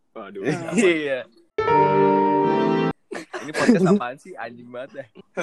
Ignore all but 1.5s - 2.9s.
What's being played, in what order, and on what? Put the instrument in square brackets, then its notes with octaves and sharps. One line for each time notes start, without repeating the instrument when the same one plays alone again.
[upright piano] A4
[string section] D3 G3 D4 [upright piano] A#4
[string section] E3 A3 C4 G4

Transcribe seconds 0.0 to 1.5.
Waduh. Iya.